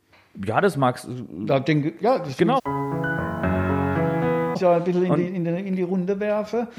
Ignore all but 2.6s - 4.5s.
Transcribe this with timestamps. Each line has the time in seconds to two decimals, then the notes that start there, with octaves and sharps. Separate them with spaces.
2.66 C#3 B5
2.91 E3
3.04 F#6
3.18 F#1
3.43 F#2
3.69 C#3
3.95 E3
4.22 B3